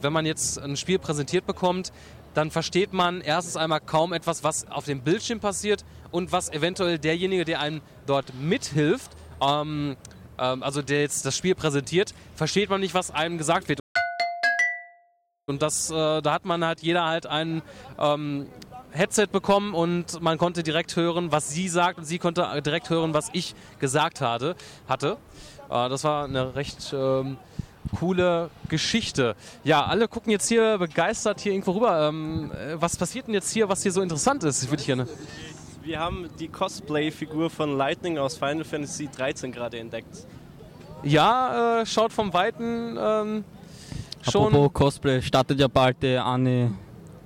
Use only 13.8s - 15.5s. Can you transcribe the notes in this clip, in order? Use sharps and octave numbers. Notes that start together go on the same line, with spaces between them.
F5 F#6
F5
F5 G#6
B6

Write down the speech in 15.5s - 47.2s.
Und das, äh, da hat man halt jeder halt einen ähm, Headset bekommen und man konnte direkt hören, was sie sagt und sie konnte direkt hören, was ich gesagt hatte. hatte. Äh, das war eine recht ähm, coole Geschichte. Ja, alle gucken jetzt hier begeistert hier irgendwo rüber. Ähm, äh, was passiert denn jetzt hier, was hier so interessant ist? Würde ich gerne. Wir haben die Cosplay-Figur von Lightning aus Final Fantasy 13 gerade entdeckt. Ja, äh, schaut vom Weiten ähm, schon Apropos Cosplay, startet ja bald die Anne.